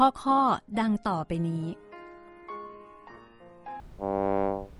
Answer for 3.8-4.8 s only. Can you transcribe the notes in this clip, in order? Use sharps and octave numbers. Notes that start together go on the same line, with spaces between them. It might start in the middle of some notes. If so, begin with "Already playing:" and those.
G2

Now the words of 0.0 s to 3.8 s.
ข้อๆดังต่อไปนี้